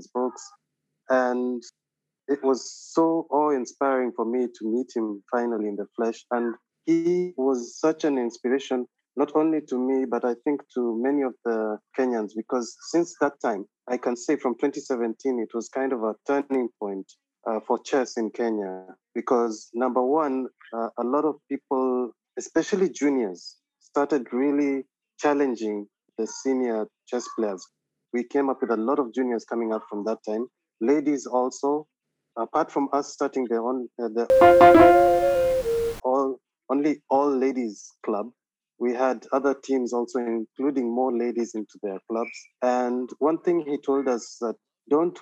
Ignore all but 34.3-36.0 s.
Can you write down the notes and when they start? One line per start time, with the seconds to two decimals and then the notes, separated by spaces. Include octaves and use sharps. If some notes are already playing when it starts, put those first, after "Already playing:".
Already playing: C5
34.41 F4
34.61 F4
34.74 E4
34.79 F4 C5
34.93 C#5
35.08 C5
35.21 C#5
35.35 C5
35.64 A#4